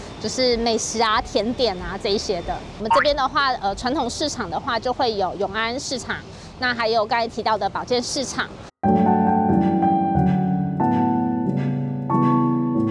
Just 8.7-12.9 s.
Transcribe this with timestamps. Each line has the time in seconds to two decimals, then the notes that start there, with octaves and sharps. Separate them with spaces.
8.83 G2 F#3 A3 G5
9.06 F#5 A5
9.27 G5
9.49 F#2 E3 G3 G5
9.82 G5
10.15 F#2 D3 F#3 F#5
10.79 A2 F#3 B3 F#5 A5
11.45 C#3 G3 B3
12.10 C#3 E3 G3 B3 A5 C#6
12.75 A2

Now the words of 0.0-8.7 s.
就是美食啊、甜点啊这一些的。我们这边的话，呃，传统市场的话就会有永安市场，那还有刚才提到的保健市场，